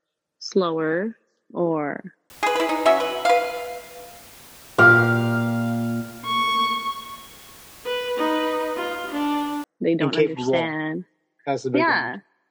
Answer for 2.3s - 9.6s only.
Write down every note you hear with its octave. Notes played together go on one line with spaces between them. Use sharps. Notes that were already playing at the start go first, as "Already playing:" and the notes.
G#4 B4
E4 B4
D#4
F#3 C#4 F#4 E5
B4
B4 F5
A#2 G4 F5
C#6
B4
D#4 B4
F4
D4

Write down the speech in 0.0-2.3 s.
slower or